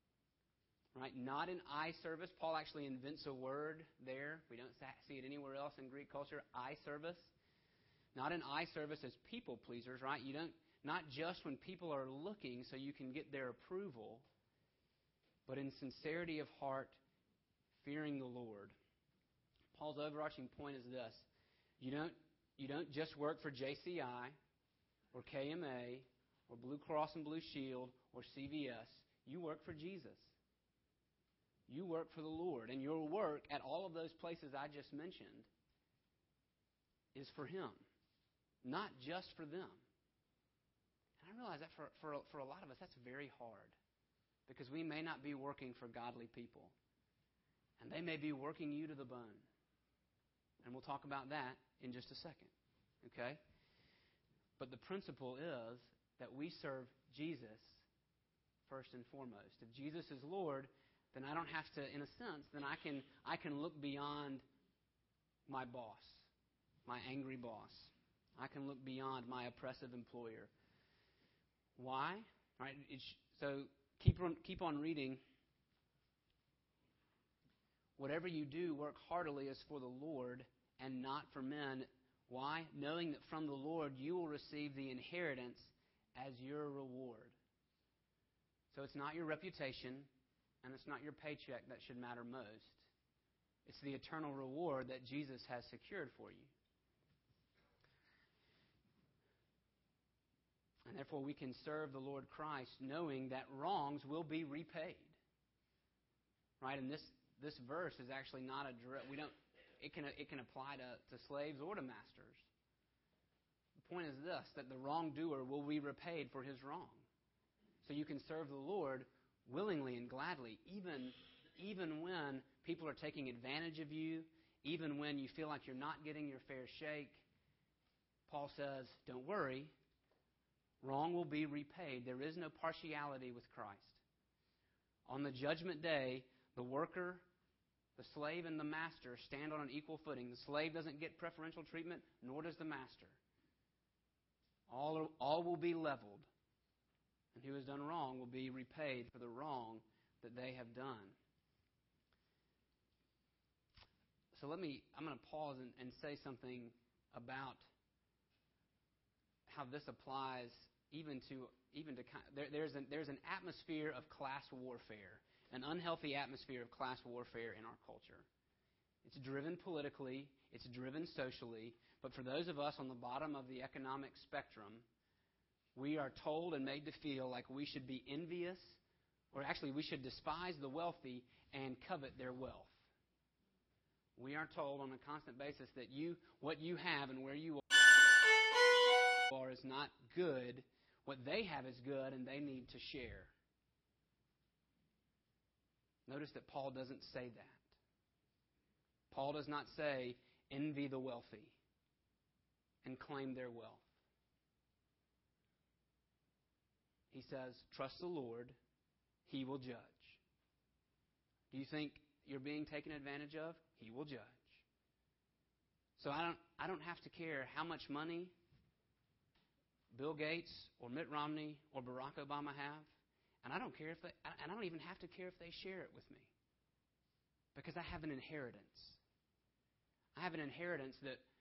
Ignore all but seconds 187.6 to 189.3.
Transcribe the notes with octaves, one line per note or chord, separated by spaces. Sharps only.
F#6 A6
A4
B4 C6
F#5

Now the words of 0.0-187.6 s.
Right? Not an eye service. Paul actually invents a word there. We don't see it anywhere else in Greek culture. Eye service. Not an eye service as people pleasers, right? You don't not just when people are looking so you can get their approval, but in sincerity of heart, fearing the Lord. Paul's overarching point is this. You don't you don't just work for JCI or KMA or Blue Cross and Blue Shield or CVS. You work for Jesus. You work for the Lord. And your work at all of those places I just mentioned is for Him not just for them. And I realize that for, for, for a lot of us, that's very hard because we may not be working for godly people, and they may be working you to the bone. And we'll talk about that in just a second. Okay? But the principle is that we serve Jesus first and foremost. If Jesus is Lord, then I don't have to, in a sense, then I can, I can look beyond my boss, my angry boss. I can look beyond my oppressive employer. Why? Right. so keep on, keep on reading. Whatever you do, work heartily as for the Lord and not for men. Why? Knowing that from the Lord you will receive the inheritance as your reward. So it's not your reputation and it's not your paycheck that should matter most. It's the eternal reward that Jesus has secured for you. And therefore, we can serve the Lord Christ knowing that wrongs will be repaid. Right? And this, this verse is actually not a direct, we don't, it can, it can apply to, to slaves or to masters. The point is this that the wrongdoer will be repaid for his wrong. So you can serve the Lord willingly and gladly, even, even when people are taking advantage of you, even when you feel like you're not getting your fair shake. Paul says, Don't worry, Wrong will be repaid. There is no partiality with Christ. On the judgment day, the worker, the slave and the master stand on an equal footing. The slave doesn't get preferential treatment, nor does the master. All, all will be leveled, and who has done wrong will be repaid for the wrong that they have done. So let me, I'm going to pause and, and say something about how this applies even to even to there, there's an there's an atmosphere of class warfare, an unhealthy atmosphere of class warfare in our culture. It's driven politically, it's driven socially, but for those of us on the bottom of the economic spectrum, we are told and made to feel like we should be envious, or actually we should despise the wealthy and covet their wealth. We are told on a constant basis that you what you have and where you